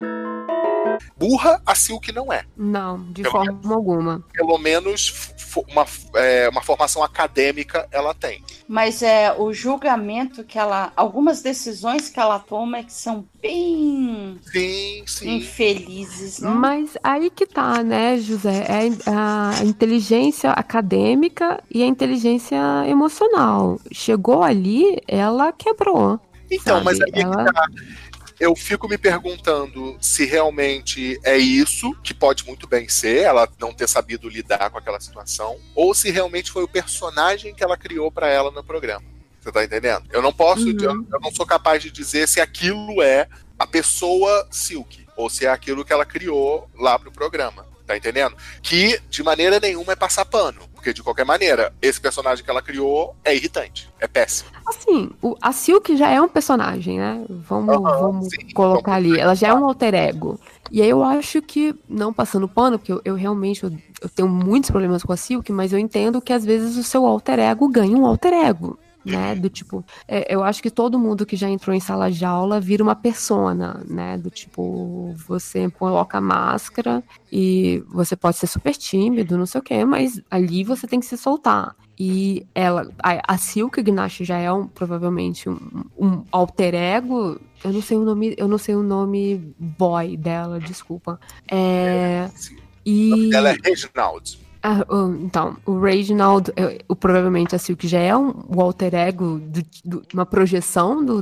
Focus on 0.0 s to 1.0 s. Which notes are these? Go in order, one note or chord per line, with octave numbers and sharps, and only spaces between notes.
A3 E4 B4 E6 G#6 A6
C6
E4 F4 D#5 E5 B5
F#4 G#4 C#5 F5 A#5 B5
A3 G4 A#4 E5 F5 G6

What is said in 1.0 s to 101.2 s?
burra a Silk não é. Não, de Pelo forma alguma. Pelo menos uma, é, uma formação acadêmica ela tem. Mas é o julgamento que ela. Algumas decisões que ela toma é que são bem Sim, sim. infelizes, né? Mas aí que tá, né, José? É a inteligência acadêmica e a inteligência emocional. Chegou ali, ela quebrou. Então, sabe? mas aí é que ela... tá. Eu fico me perguntando se realmente é isso, que pode muito bem ser, ela não ter sabido lidar com aquela situação, ou se realmente foi o personagem que ela criou pra ela no programa. Você tá entendendo? Eu não posso, Uhum. eu, eu não sou capaz de dizer se aquilo é a pessoa Silk, ou se é aquilo que ela criou lá pro programa. Tá entendendo? Que de maneira nenhuma é passar pano. Porque de qualquer maneira, esse personagem que ela criou é irritante, é péssimo. Assim, o- a Silk já é um personagem, né? Vamos, vamos sim, colocar vamos ali. Ela já é um alter ego. E aí eu acho que, não passando pano, porque eu, eu realmente eu, eu tenho muitos problemas com a Silk, mas eu entendo que às vezes o seu alter ego ganha um alter ego. Né, do tipo, é, eu acho que todo mundo que já entrou em sala de aula vira uma persona, né? Do tipo, você coloca máscara e você pode ser super tímido, não sei o quê, mas ali você tem que se soltar. E ela, a, a Silk já é um, provavelmente um, um alter ego. Eu não sei o nome, eu não sei o nome boy dela, desculpa. É, e Ela é Reginald. Ah, então, o Reginald, o, provavelmente a Silk já é um, o alter ego, do- do- uma projeção do,